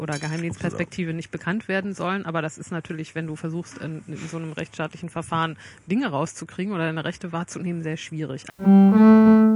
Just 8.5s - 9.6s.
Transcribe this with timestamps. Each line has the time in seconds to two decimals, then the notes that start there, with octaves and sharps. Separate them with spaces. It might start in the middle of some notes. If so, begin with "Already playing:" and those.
8.62 G3
8.96 A3